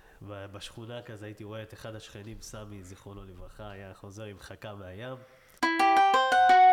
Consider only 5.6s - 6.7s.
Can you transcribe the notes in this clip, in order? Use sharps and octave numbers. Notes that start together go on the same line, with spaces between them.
E4
G4
G5
C5
F#5
F#4